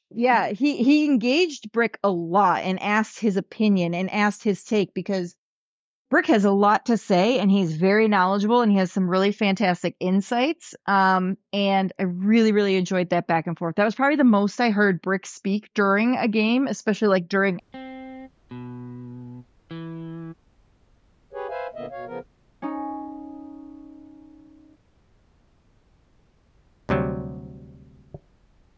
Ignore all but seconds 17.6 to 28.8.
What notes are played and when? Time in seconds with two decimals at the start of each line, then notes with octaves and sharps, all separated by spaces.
17.74 C4
18.51 B2
19.71 E3
21.33 G4 G#4 B4 C#5
21.49 B4 C5 E5 F5 G#5
21.75 A#2 D3 A#3 B3 D#5 E5
21.91 B2 C#5 F5
22.06 C#3 F3 B3 A#4
22.62 C#4 D#4
26.89 D2 C3 F#3 G3